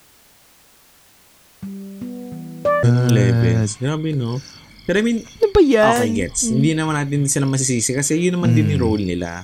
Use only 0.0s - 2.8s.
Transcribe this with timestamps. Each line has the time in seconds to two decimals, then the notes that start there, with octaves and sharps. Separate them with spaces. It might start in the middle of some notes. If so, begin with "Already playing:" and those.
1.63 G3
2.01 B3
2.32 E3
2.65 D5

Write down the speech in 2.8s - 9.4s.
Ganong levels. Grabe, no? Pero I mean, Ano ba yan? okay, gets. Hindi naman natin sila masisisi kasi yun naman din yung role nila.